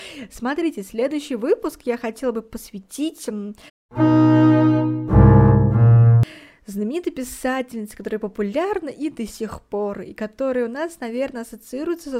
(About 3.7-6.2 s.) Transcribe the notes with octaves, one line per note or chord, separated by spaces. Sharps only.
B2 D#4
C2 G#2
A#2